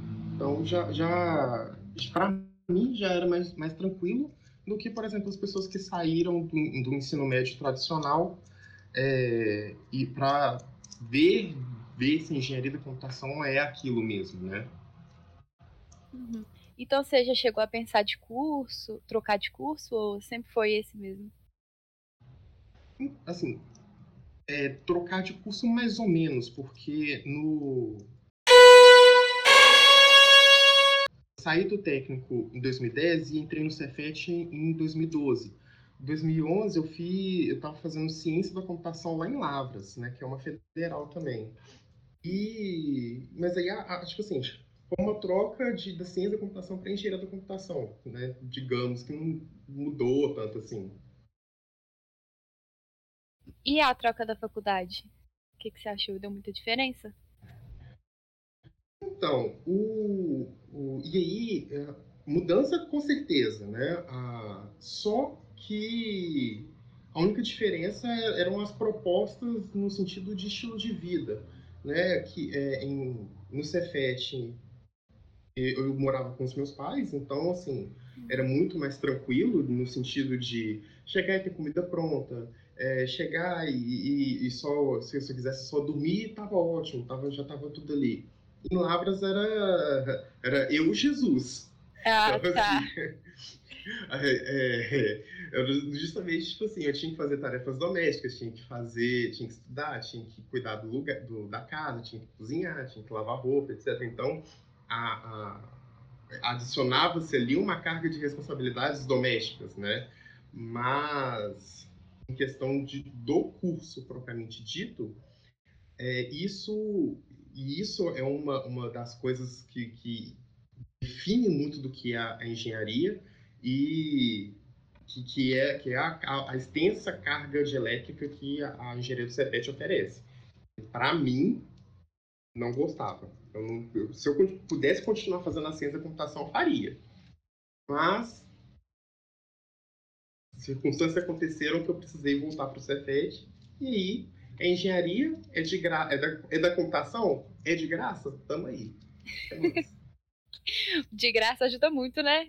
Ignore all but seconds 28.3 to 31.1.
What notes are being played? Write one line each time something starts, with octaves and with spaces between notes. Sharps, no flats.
B4
C#5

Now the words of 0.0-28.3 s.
Então, já, já para mim, já era mais, mais tranquilo, do que, por exemplo, as pessoas que saíram do, do ensino médio tradicional é, e para ver, ver se engenharia da computação é aquilo mesmo, né? Uhum. Então você já chegou a pensar de curso, trocar de curso, ou sempre foi esse mesmo? Assim, é, trocar de curso mais ou menos, porque no